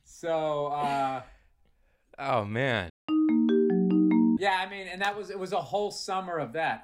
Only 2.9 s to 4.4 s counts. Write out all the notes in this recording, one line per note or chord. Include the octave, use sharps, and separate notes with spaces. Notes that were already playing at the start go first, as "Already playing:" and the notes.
D#4
A#3
G4
F#3
D#4
A#3